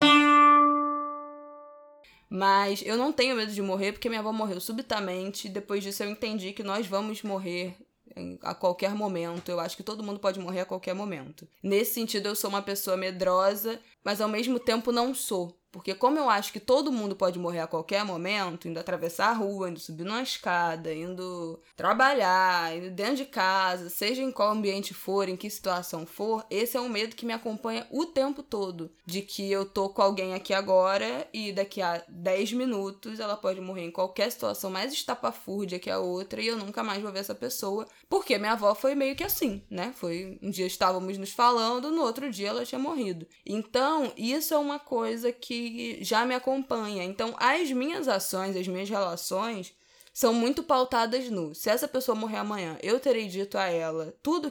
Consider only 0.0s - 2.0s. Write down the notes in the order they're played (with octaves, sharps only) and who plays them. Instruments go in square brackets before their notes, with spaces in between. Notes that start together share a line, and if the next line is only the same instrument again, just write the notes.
[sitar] D4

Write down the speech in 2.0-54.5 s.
Mas eu não tenho medo de morrer porque minha avó morreu subitamente. Depois disso eu entendi que nós vamos morrer a qualquer momento. Eu acho que todo mundo pode morrer a qualquer momento. Nesse sentido, eu sou uma pessoa medrosa, mas ao mesmo tempo não sou. Porque como eu acho que todo mundo pode morrer a qualquer momento, indo atravessar a rua, indo subir numa escada, indo trabalhar, indo dentro de casa, seja em qual ambiente for, em que situação for, esse é um medo que me acompanha o tempo todo. De que eu tô com alguém aqui agora e daqui a 10 minutos ela pode morrer em qualquer situação mais estapafúrdia que a outra e eu nunca mais vou ver essa pessoa. Porque minha avó foi meio que assim, né? Foi um dia estávamos nos falando, no outro dia ela tinha morrido. Então, isso é uma coisa que já me acompanha. Então, as minhas ações, as minhas relações são muito pautadas no se essa pessoa morrer amanhã, eu terei dito a ela tudo